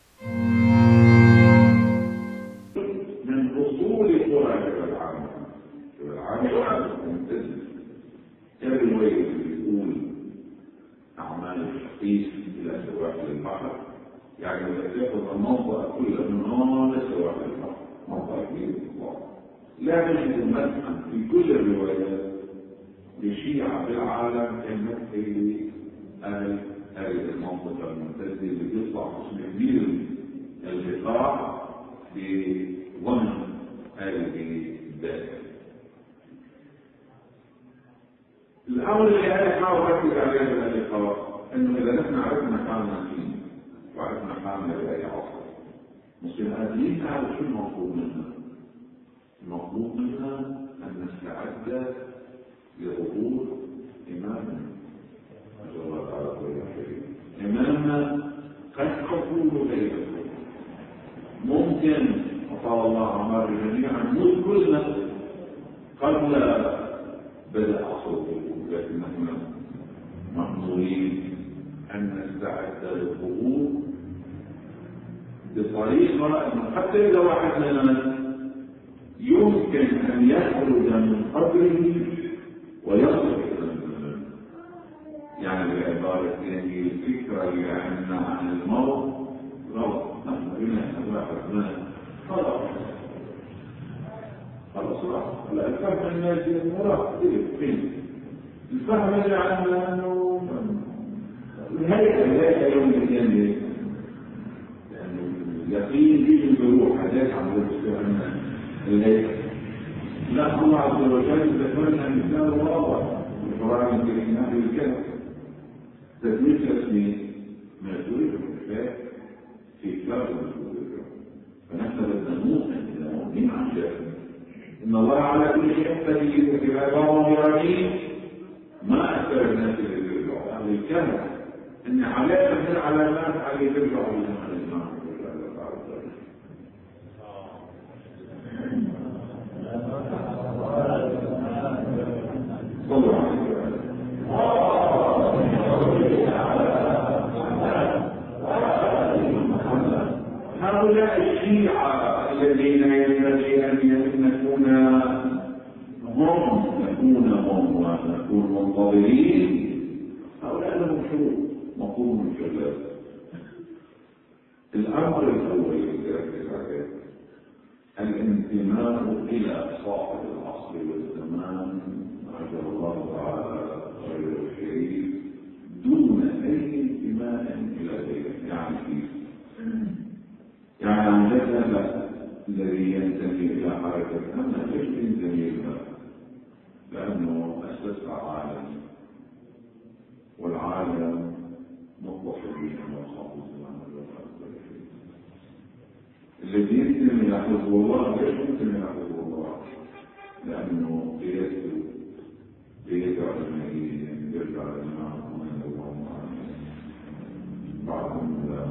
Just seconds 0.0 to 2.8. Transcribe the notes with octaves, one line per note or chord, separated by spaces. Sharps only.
G2 A#2 C5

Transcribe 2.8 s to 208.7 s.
من اصول قرى جبل عامر جبل كان الويل بيقول أعمال الشقيق إلى سواحل البحر يعني تاخذ المنطقة كلها من هون لسواحل البحر منطقه كبيره الله لا نجد مسحا في كل الروايات لشيعة في العالم كمثل آل هذه المنطقة الممتدة اللي بيطلع قسم كبير البقاع في ضمن هذه الدائرة. الأمر اللي أنا حاول أركز عليه في اللقاء إنه إذا نحن عرفنا حالنا فيه وعرفنا حالنا في أي عصر مسلم قادرين نعرف شو المطلوب منا. المطلوب منا أن نستعد لظهور إمامنا. نسأل الله تعالى خير الكريم إمامنا قد تكون ليلة ممكن أطال الله عمر جميعا كلنا قبل بدأ عصره لكن نحن مأمورين أن نستعد للظهور بطريقة أنه حتى إذا واحد مننا يمكن أن يخرج من قبره ويصل إلى يعني بعبارة يعني الفكرة اللي عندنا عن الموت غلط نحن بنا واحد ما خلاص خلاص راح الفهم الناس راح فين؟ الفهم عندنا أنه الهيئة الهيئة يوم القيامة لأنه اليقين بيجي هذاك عم بقول الهيئة. لا الله عز وجل ذكرنا مثال واضح. القرآن الكريم هذه الكلمة تدمير تسمية ما تريد الكتاب في كتاب فنحن بدنا نوقن إلى مؤمن عن إن الله على كل شيء قدير. عباره رحيم ما أكثر الناس اللي بيرجعوا هذه الكلمة إن علامة من العلامات على يرجعوا إلى الإيمان صلوا هؤلاء الشيعة الذين ينبغي أن نكون هم هم ونكون منتظرين هؤلاء لهم شروط مفهوم الجلال الأمر الأول عليه الانتماء إلى صاحب العصر والزمان عجل الله تعالى غير الشريف دون أي انتماء إلى غيره يعني كيف؟ يعني عن لا الذي ينتمي إلى حركة أما ليش ينتمي لها؟ لأنه أسس عالم والعالم مطلق به وصاحب الزمان الذي ينتمي إلى حزب الله ليش ينتمي إلى حزب الله؟ لأنه قياسه بيرجع للمدينة بيرجع للإمام محمد اللهم بعضهم